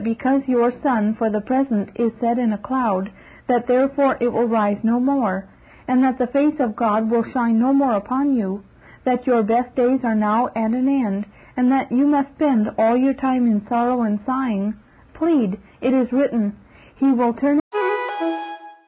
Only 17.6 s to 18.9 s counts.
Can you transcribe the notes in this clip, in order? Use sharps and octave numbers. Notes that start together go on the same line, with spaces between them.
G#4 B4
F#4
G#4
G#5
E4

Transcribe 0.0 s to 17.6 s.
because your sun for the present is set in a cloud, that therefore it will rise no more, and that the face of God will shine no more upon you, that your best days are now at an end, and that you must spend all your time in sorrow and sighing, plead, it is written, He will turn